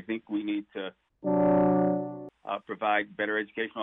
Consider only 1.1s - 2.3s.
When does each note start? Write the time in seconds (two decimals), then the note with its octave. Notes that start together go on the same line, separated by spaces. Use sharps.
1.25 C3 F#3 D4